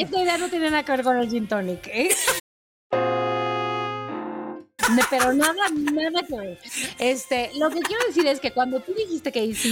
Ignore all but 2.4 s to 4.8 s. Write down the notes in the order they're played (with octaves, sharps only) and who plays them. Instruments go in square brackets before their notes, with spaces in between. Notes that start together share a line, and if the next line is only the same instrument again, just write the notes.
[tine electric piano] A#2 C4 [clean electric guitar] F4 F#4 [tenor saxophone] G#4 [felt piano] C5
[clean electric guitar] C#3 A3 [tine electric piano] D#4 F4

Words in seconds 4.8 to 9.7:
Pero nada, nada que ver. Este, lo que quiero decir es que cuando tú dijiste que,